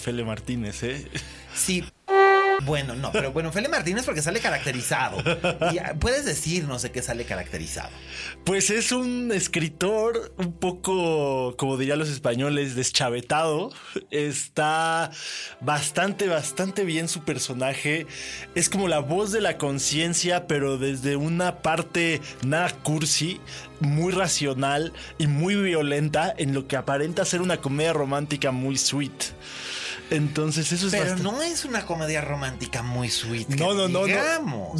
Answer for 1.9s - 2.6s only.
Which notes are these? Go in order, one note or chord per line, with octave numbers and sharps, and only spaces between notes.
G4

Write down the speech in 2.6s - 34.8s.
bueno, no, pero bueno, Fele Martínez porque sale caracterizado. Y, puedes decirnos de qué sale caracterizado. Pues es un escritor un poco, como dirían los españoles, deschavetado. Está bastante, bastante bien su personaje. Es como la voz de la conciencia, pero desde una parte nada cursi, muy racional y muy violenta en lo que aparenta ser una comedia romántica muy sweet. Entonces eso es Pero bastante- no es una comedia romántica muy sweet. no, no, no, digamos.